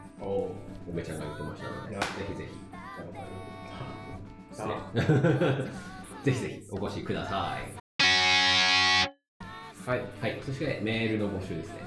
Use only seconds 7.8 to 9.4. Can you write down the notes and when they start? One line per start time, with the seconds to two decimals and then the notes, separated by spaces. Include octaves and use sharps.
8.00 C#4 F#4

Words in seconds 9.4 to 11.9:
あ、はい。はい、そしてメールの募集ですね。